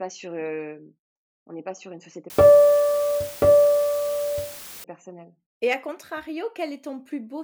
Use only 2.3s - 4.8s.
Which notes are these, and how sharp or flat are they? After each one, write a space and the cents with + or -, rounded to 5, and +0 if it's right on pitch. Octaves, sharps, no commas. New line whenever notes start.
D5 -20
D5 -20